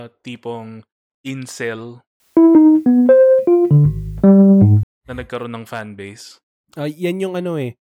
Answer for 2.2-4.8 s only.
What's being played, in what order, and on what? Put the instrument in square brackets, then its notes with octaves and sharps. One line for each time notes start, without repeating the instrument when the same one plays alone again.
[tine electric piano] E4
D#4
B3
C5
F4
D3
G#1
G3
G#2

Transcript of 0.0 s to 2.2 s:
tipong incel